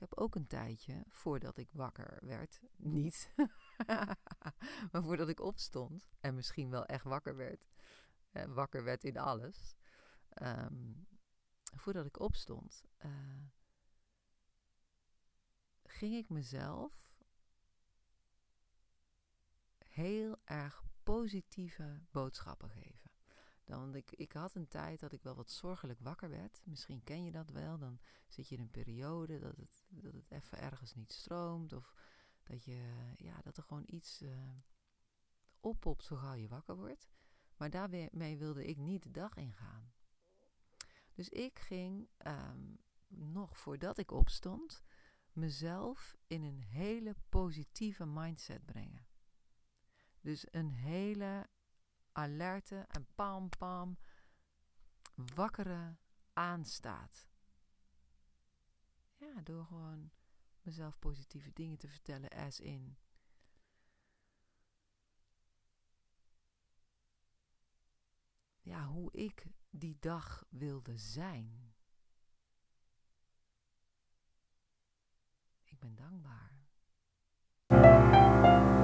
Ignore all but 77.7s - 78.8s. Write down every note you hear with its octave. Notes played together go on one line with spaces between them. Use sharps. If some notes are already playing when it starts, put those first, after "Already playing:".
Already playing: C2 A#2 G3 C4
E5
G5
F5